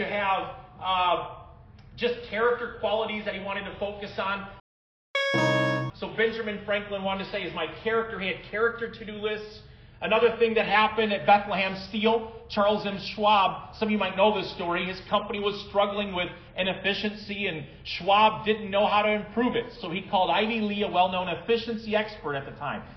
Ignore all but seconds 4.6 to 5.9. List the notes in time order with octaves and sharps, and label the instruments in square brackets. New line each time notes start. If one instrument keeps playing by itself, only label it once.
[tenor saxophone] C#5
[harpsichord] C2 D#4